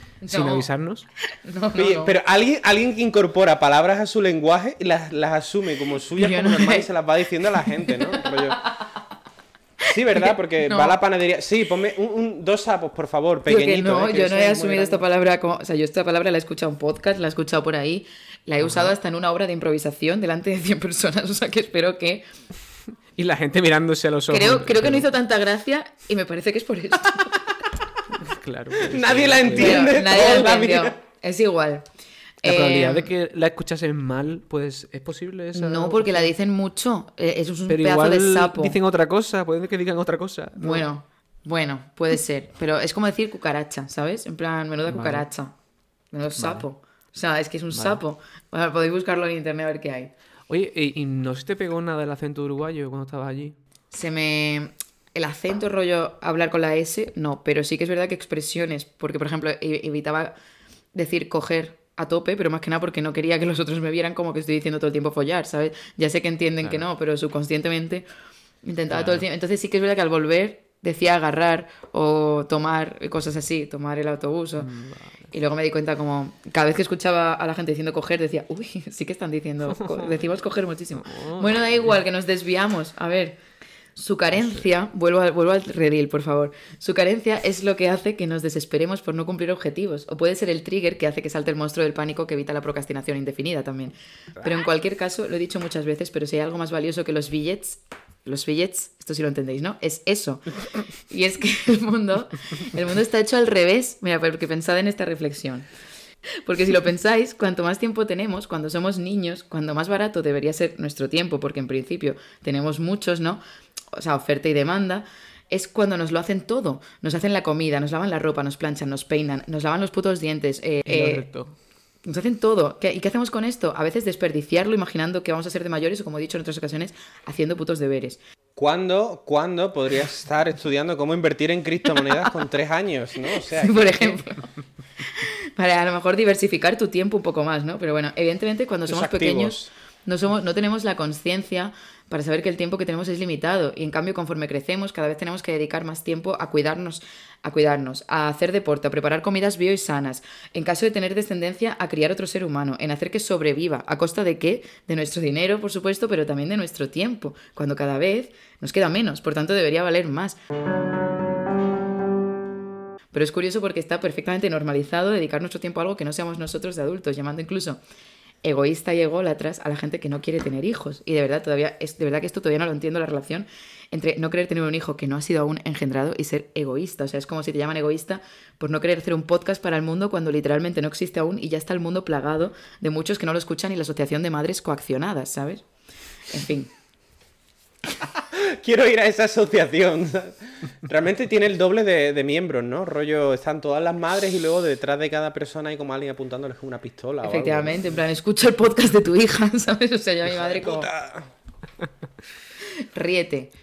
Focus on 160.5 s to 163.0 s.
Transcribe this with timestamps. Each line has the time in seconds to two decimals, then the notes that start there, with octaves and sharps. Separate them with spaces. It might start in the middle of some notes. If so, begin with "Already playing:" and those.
Already playing: D3
160.66 F#3
160.93 F#3
161.19 F#3
161.46 G3
161.73 G3
161.99 G3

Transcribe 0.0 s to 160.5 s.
sin No. avisarnos. No, no, Oye, no. pero alguien, alguien que incorpora palabras a su lenguaje y las, las asume como suyas como normales y se las va diciendo a la gente, ¿no? Rollo- Sí, ¿verdad? Porque No. va a la panadería. Sí, ponme un, un- dos sapos, por favor, pequeñitos. no, ¿eh? que yo no he asumido esta palabra como... O sea, yo esta palabra la he escuchado en podcast, la he escuchado por ahí, la he usado hasta en una obra de improvisación delante de 100 personas, o sea que espero que... Y la gente mirándose a los ojos. Creo, creo que no hizo tanta gracia y me parece que es por eso. Claro. Nadie la entiende. nadie la entendió. Es igual. La Eh, probabilidad de que la escuchasen mal, pues, ¿es posible esa? No, porque la dicen mucho. eh, Eso es un Pero pedazo igual de sapo. dicen otra cosa, pueden que digan otra cosa. ¿no? Bueno, Bueno, puede ser. Pero es como decir cucaracha, ¿sabes? En plan, menuda cucaracha. Menudo sapo. O sea, es que es un sapo. Bueno, podéis buscarlo en internet a ver qué hay. Oye, ¿y no se te pegó nada el acento uruguayo cuando estabas allí? Se me... El acento rollo hablar con la S, no, pero sí que es verdad que expresiones, porque por ejemplo e-, evitaba decir coger a tope, pero más que nada porque no quería que los otros me vieran como que estoy diciendo todo el tiempo follar, ¿sabes? Ya sé que entienden que no, pero subconscientemente intentaba todo el tiempo. Entonces sí que es verdad que al volver decía agarrar o tomar cosas así, tomar el autobús. Mm, y luego me di cuenta como cada vez que escuchaba a la gente diciendo coger, decía, uy, sí que están diciendo, decimos coger muchísimo. Oh. Bueno, da igual, que nos desviamos. A ver, su carencia, vuelvo, vuelvo al redil, por favor. Su carencia es lo que hace que nos desesperemos por no cumplir objetivos. O puede ser el trigger que hace que salte el monstruo del pánico que evita la procrastinación indefinida también. Pero en cualquier caso, lo he dicho muchas veces, pero si hay algo más valioso que los billets, los billets, esto sí lo entendéis, ¿no? Es eso. Y es que el mundo, el mundo está hecho al revés. Mira, porque pensad en esta reflexión. Porque si lo pensáis, cuanto más tiempo tenemos, cuando somos niños, cuando más barato debería ser nuestro tiempo, porque en principio tenemos muchos, ¿no? O sea, oferta y demanda, es cuando nos lo hacen todo. Nos hacen la comida, nos lavan la ropa, nos planchan, nos peinan, nos lavan los putos dientes. Eh, eh, nos hacen todo. ¿Y qué hacemos con esto? A veces desperdiciarlo imaginando que vamos a ser de mayores o, como he dicho en otras ocasiones, haciendo putos deberes. ¿Cuándo, ¿cuándo podrías estar estudiando cómo invertir en criptomonedas con tres años, ¿no? O sea, Por ejemplo. Para a lo mejor diversificar tu tiempo un poco más, ¿no? Pero bueno, evidentemente cuando somos pequeños no, somos, no tenemos la conciencia para saber que el tiempo que tenemos es limitado y en cambio conforme crecemos cada vez tenemos que dedicar más tiempo a cuidarnos, a cuidarnos, a hacer deporte, a preparar comidas bio y sanas, en caso de tener descendencia a criar otro ser humano, en hacer que sobreviva, a costa de qué? De nuestro dinero, por supuesto, pero también de nuestro tiempo, cuando cada vez nos queda menos, por tanto debería valer más.